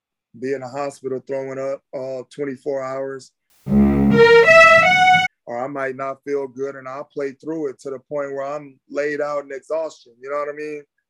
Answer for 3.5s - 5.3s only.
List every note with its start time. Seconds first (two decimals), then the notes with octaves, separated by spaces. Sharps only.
3.69 C#2
4.14 A#4
4.46 E5
4.88 F#5